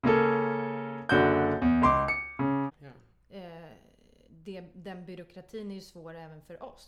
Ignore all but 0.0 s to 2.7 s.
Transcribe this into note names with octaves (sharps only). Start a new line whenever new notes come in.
C#3 A#3 C#4 A4
F#1 D3 F#4 G6
E2
C#2 C6 D6
C#7
C#3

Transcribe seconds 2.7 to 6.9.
Ja. Eh, det. Den byråkratin är ju svår även för oss.